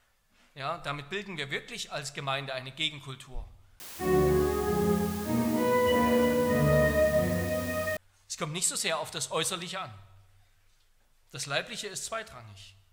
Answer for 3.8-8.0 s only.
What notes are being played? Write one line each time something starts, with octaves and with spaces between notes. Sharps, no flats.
D2 D3 F3 F#4
G#4
F2 F3 G#3
B2 A#3 D#4
B4
D#2 D#3 A#3 D4 B4
D2 D3 F#3 A#3 D#5
F#2 F3 B3
D#5